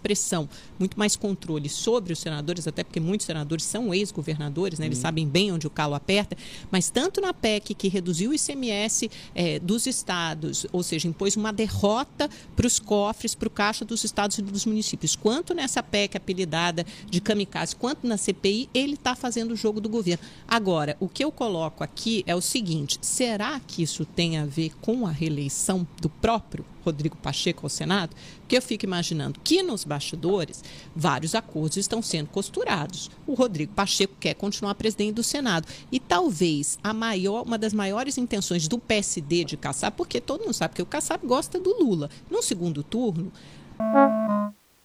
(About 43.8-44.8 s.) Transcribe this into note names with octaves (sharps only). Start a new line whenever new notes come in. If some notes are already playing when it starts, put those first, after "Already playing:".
Already playing: A3
C#4
G#3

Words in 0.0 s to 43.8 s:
pressão, muito mais controle sobre os senadores, até porque muitos senadores são ex-governadores, né, eles uhum. sabem bem onde o calo aperta, mas tanto na PEC que reduziu o ICMS é, dos estados, ou seja, impôs uma derrota para os cofres para o caixa dos estados e dos municípios. Quanto nessa PEC apelidada de kamikaze, quanto na CPI, ele está fazendo o jogo do governo. Agora, o que eu coloco aqui é o seguinte: será que isso tem a ver com a reeleição do próprio Rodrigo Pacheco ao Senado? Porque eu fico imaginando que nos bastidores vários acordos estão sendo costurados. O Rodrigo Pacheco quer continuar presidente do Senado e talvez a maior, uma das maiores intenções do PSD de Kassab, porque todo mundo sabe que o Kassab gosta do Lula. No segundo turno,